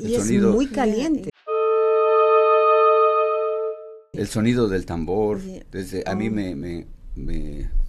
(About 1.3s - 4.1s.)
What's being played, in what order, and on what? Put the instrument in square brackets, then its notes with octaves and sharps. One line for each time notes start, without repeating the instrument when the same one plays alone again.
[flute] A4 [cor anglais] D#5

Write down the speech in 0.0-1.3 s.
y es muy caliente.